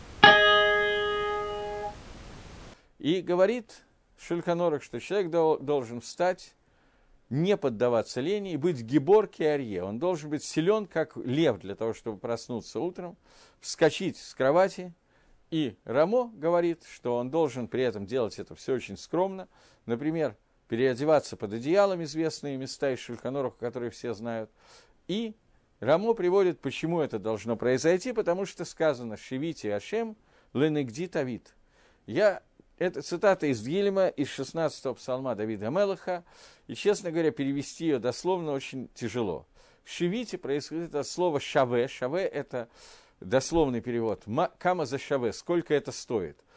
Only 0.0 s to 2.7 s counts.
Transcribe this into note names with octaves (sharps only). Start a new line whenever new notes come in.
G#4 D#5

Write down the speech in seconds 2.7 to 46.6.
и говорит Шульханорах, что человек должен встать, не поддаваться лени и быть гибор арье. Он должен быть силен, как лев, для того, чтобы проснуться утром, вскочить с кровати. И Рамо говорит, что он должен при этом делать это все очень скромно. Например, переодеваться под одеялом, известные места из Шульханорах, которые все знают. И Рамо приводит, почему это должно произойти, потому что сказано «Шевите Ашем ленегди тавит». Я это цитата из Гильма, из 16-го псалма Давида Мелаха, и, честно говоря, перевести ее дословно очень тяжело. В Шевите происходит от слова «шаве». «Шаве»– это дословный перевод. «Кама за шаве»– сколько это стоит.